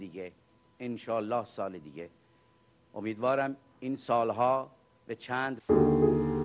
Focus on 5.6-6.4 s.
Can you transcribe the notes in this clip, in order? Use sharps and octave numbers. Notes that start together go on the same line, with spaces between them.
D#2 D3 G3 G#4
G#4